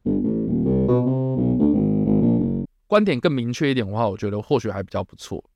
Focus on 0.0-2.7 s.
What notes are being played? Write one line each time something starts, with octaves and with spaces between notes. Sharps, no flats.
G1
A1
D#1
C2
B2
C3
B1
D2
G#1
G#1
A#1
F#1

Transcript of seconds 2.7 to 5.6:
观点更明确一点的话，我觉得或许还比较不错。